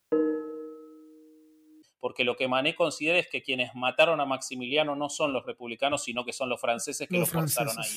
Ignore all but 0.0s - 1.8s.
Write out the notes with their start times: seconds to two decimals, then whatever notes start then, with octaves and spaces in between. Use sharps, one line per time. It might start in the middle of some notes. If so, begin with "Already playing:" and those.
0.12 D#4 A#4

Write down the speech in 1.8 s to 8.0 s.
Porque lo que Manet considera es que quienes mataron a Maximiliano no son los republicanos, sino que son los franceses que Los lo forzaron a franceses.